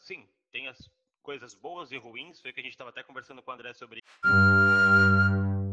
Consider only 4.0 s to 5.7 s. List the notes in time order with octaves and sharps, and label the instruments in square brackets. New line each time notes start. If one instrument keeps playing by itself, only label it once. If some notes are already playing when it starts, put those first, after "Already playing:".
[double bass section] G2 [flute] F6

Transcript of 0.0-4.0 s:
Sim, tem as coisas boas e ruins, foi que a gente estava até conversando com o André sobre